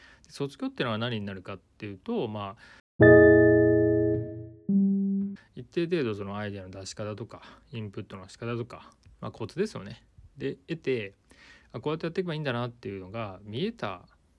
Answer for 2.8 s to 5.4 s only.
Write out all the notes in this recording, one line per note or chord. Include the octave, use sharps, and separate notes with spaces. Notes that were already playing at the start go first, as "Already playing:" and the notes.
F2 A#2 E4 G#4 D#5 A6
G3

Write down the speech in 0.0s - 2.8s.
卒業っていうのは何になるかっていうと、まあ、